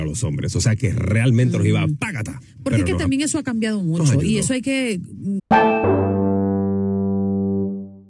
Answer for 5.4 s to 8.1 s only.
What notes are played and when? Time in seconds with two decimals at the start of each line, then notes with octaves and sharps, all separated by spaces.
5.51 A3 G5 A5
5.83 G2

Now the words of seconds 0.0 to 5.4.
los hombres, o sea que realmente mm. nos iba a págata. Porque es que también eso ha cambiado mucho y eso hay que